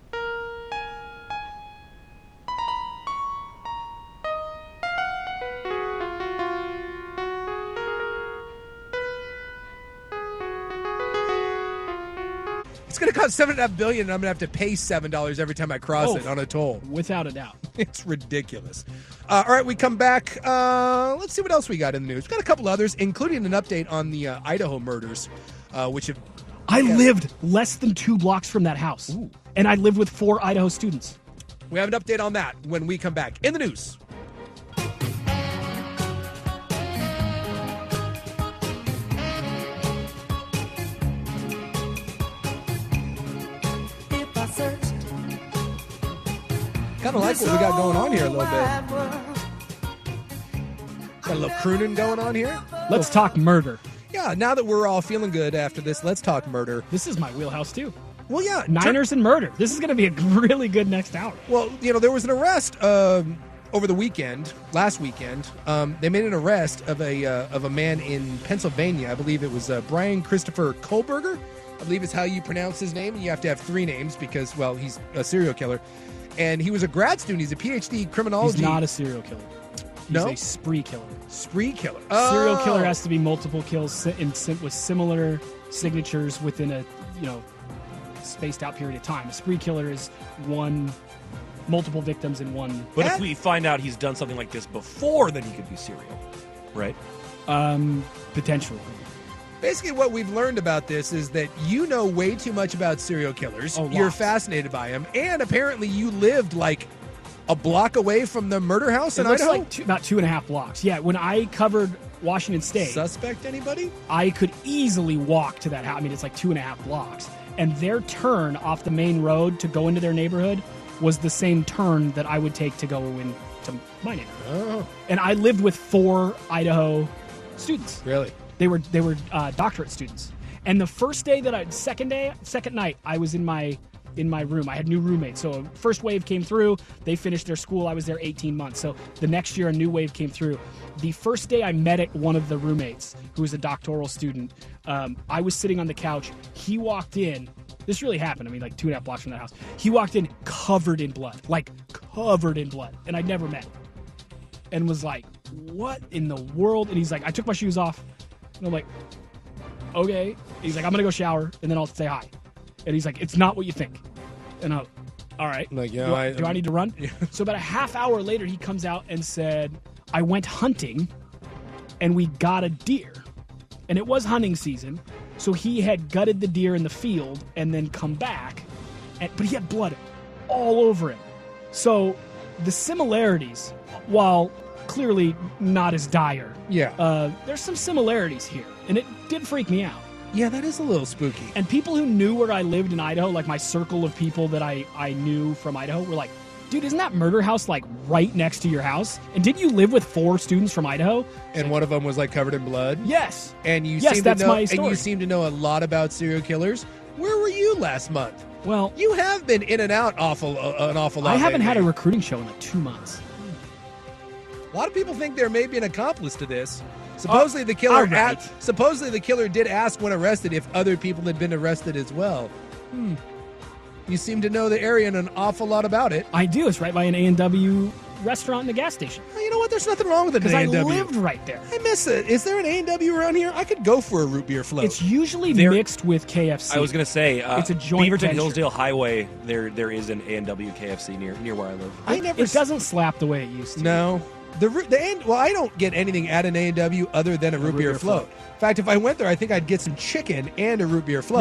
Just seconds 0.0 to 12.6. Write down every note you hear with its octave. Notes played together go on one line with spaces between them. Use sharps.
A#4
G#5
G#5
B5
A#5
B5
C#6
A#5
D#5
F5
F#5
F#5
B4
F#4
G#4
F4
F#4
F4
F#4
G#4
A#4
G#4
A#4
B4
G#4
F#4
F#4
G#4
B4
G#4
F#4
F4
F#4
G#4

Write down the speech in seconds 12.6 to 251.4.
It's gonna cost seven and a half billion, and I'm gonna have to pay seven dollars every time I cross Oh. it on a toll. without a doubt. It's ridiculous. Uh, all right, we come back. Uh, let's see what else we got in the news. We've got a couple others, including an update on the uh, Idaho murders, uh, which have I lived less than two blocks from that house, and I lived with four Idaho students. we have an update on that when we come back in the news. Kind of like what we got going on here a little bit. Got a little crooning going on here. Let's talk murder. Yeah, now that we're all feeling good after this, let's talk murder. This is my wheelhouse too. Well, yeah, Niners and murder. This is going to be a really good next hour. Well, you know, there was an arrest um, over the weekend, last weekend. Um, they made an arrest of a uh, of a man in Pennsylvania. I believe it was uh, Brian Christopher Kohberger. I believe is how you pronounce his name. And you have to have three names because, well, he's a serial killer. And he was a grad student. He's a PhD criminology. He's not a serial killer. He's No? a spree killer. spree killer. Serial Oh. killer has to be multiple kills si- in, with similar signatures within a you know spaced out period of time. A spree killer is one multiple victims in one. But That- if we find out he's done something like this before, then he could be serial, right? Um, potentially. Basically, what we've learned about this is that you know way too much about serial killers. You're fascinated by them, and apparently you lived like a block away from the murder house It in looks Idaho. like two, about two and a half blocks. Yeah, when I covered Washington State, Suspect anybody? I could easily walk to that house. I mean, it's like two and a half blocks. And their turn off the main road to go into their neighborhood was the same turn that I would take to go into my neighborhood. Oh, And I lived with four Idaho students. really? They were they were uh, doctorate students. And the first day that I second day second night I was in my in my room. I had new roommates. So first wave came through. They finished their school. I was there 18 months. So the next year a new wave came through. The first day I met it, one of the roommates who was a doctoral student. Um, I was sitting on the couch. He walked in. This really happened. I mean, like two and a half blocks from that house. He walked in covered in blood, like covered in blood, and I'd never met. him. And was like, "What in the world?" And he's like, "I took my shoes off." And I'm like, okay. He's like, I'm gonna go shower and then I'll say hi. And he's like, it's not what you think. And I'm, all right. Like, yeah, do, I, do I need to run? so about a half hour later, he comes out and said, I went hunting and we got a deer. And it was hunting season. So he had gutted the deer in the field and then come back. And, but he had blood all over him. So the similarities, while clearly not as dire, Yeah. uh, there's some similarities here, and it did freak me out. Yeah, that is a little spooky. And people who knew where I lived in Idaho, like my circle of people that I, I knew from Idaho, were like, dude, isn't that murder house like right next to your house? And didn't you live with four students from Idaho? And one of them was like covered in blood. Yes. And you Yes, seem that's to know, my and you seem to know a lot about serial killers. Where were you last month? Well, you have been in and out awful uh, an awful lot. I haven't had a recruiting show in like two months. A lot of people think there may be an accomplice to this. Supposedly the killer all right. a- supposedly the killer did ask when arrested if other people had been arrested as well. Hmm. You seem to know the area and an awful lot about it. I do. It's right by an A and W restaurant and a gas station. You know what? There's nothing wrong with an Because I A&W. lived right there. I miss it. Is there an A and W around here? I could go for a root beer float. It's usually There- mixed with KFC. I was going to say, uh, it's a joint Beaverton venture. Hillsdale Highway. There, there is an A and W KFC near near where I live. I It- never It doesn't slap the way it used to. No. The root- the A- well, I don't get anything at an A and W other than a root, beer, beer float. In fact, if I went there, I think I'd get some chicken and a root beer float.